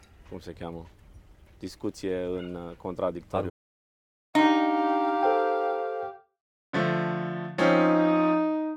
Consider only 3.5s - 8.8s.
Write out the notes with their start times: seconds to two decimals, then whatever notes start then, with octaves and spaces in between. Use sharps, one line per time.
4.35 D4 D#4 G4 F5
5.23 A4 C5 G5
6.73 D3 F3 A3
7.58 F3 C4 C#4 D#4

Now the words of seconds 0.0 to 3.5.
cum se cheamă, discuție în uh, contradictoriu.